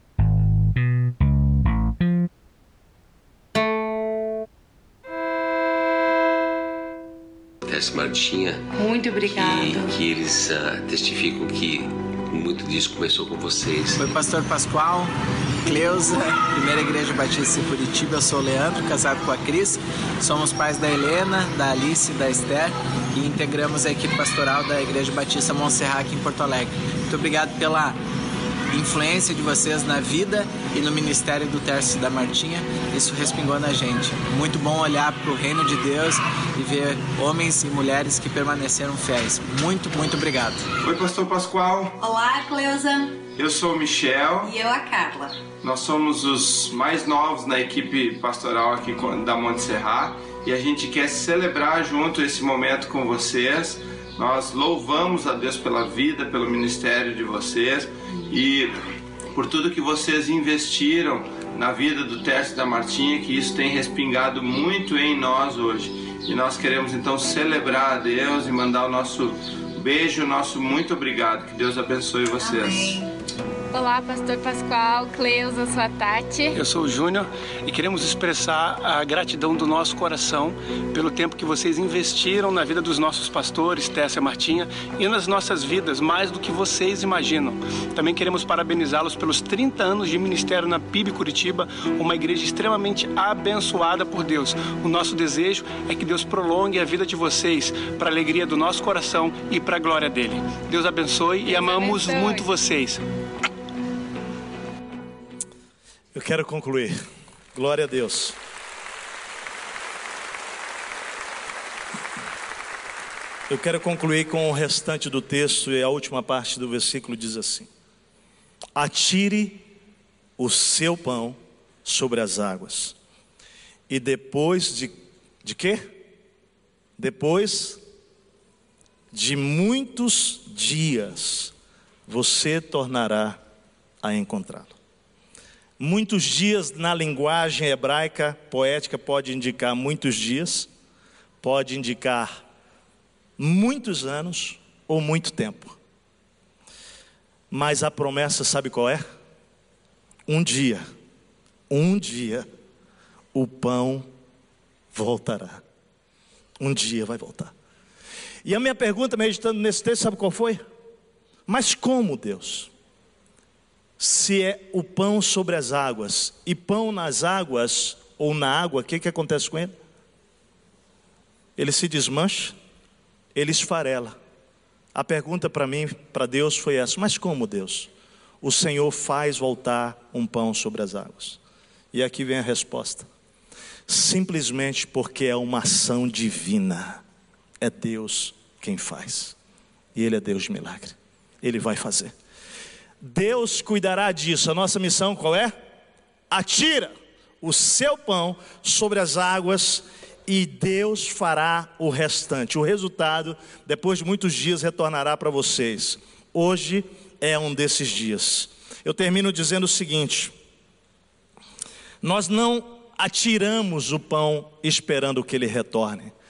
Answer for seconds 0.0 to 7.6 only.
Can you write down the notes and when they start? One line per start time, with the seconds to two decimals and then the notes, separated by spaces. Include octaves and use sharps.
0.18 G#1
0.76 B2
1.20 C#2
1.65 A1
2.01 F3
3.55 A3
5.10 E4 C5